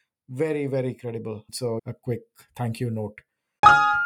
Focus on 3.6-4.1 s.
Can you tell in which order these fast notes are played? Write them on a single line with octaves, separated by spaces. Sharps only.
G#5 D#6 F6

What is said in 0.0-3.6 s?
Very, very credible. So a quick thank you note